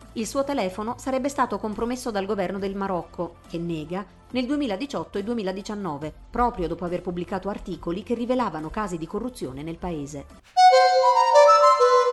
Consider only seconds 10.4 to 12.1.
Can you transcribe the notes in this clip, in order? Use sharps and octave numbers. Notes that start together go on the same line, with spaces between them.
F#5
C5
B5
A#5
D5
E6
C6
B4